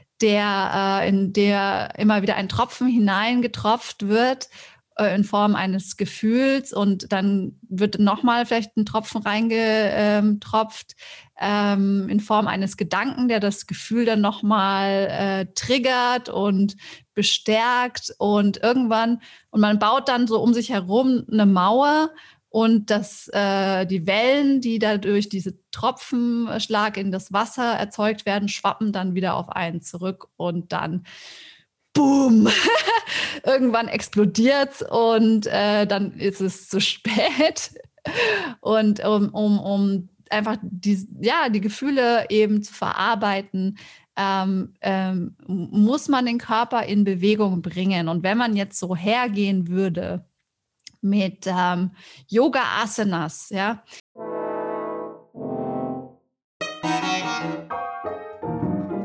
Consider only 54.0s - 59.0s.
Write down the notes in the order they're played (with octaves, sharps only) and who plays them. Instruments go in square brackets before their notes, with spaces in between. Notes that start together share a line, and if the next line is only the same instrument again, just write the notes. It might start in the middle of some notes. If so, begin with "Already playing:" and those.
[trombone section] B2 E3 A3 D4 D#4 B4
[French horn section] F2 C3 D#3 A3 B3
[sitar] D#5
E3 B3 D#4
F#3 C#4
D#3 A#3
E2
[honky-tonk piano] B4 F5 G5 C#6 D#6 G6
G#4 A4 D#5
D#2 A#2 E3 A#4 A5
G2 B2 D3 D#3 F3 F#3
G3 A#3 D#4 F4 G#4